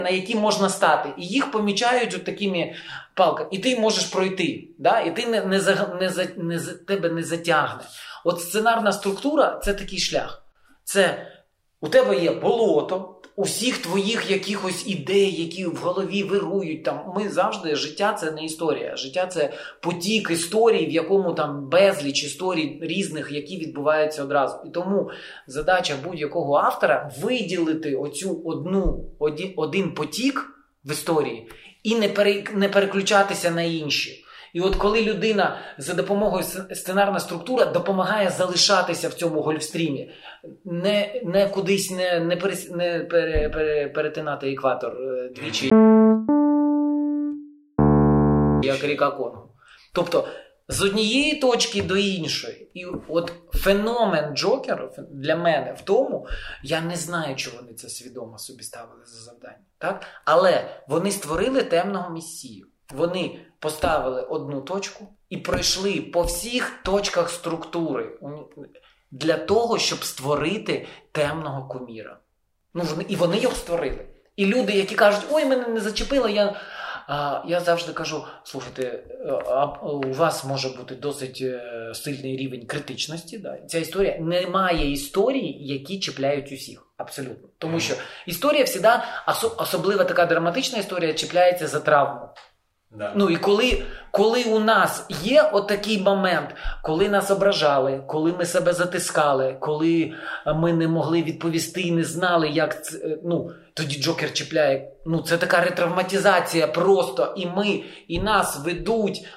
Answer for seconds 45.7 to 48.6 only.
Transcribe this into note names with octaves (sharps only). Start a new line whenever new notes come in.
A3
D4
D2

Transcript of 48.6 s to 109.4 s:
як ріка Конгу. Тобто з однієї точки до іншої. І от феномен Джокеру для мене в тому, я не знаю, чи вони це свідомо собі ставили за завдання. Так? Але вони створили темного місію. Вони поставили одну точку і пройшли по всіх точках структури для того, щоб створити темного куміра. Ну, вони, І вони його створили. І люди, які кажуть, ой, мене не зачепило, я а, я завжди кажу: слухайте, а, у вас може бути досить е, сильний рівень критичності. Да? Ця історія немає історії, які чіпляють усіх. Абсолютно. Тому що історія завжди, особлива така драматична історія, чіпляється за травму. Да. Ну і коли коли у нас є отакий момент, коли нас ображали, коли ми себе затискали, коли ми не могли відповісти і не знали, як це, е, ну тоді Джокер чіпляє. Ну це така ретравматизація просто. І ми, і нас ведуть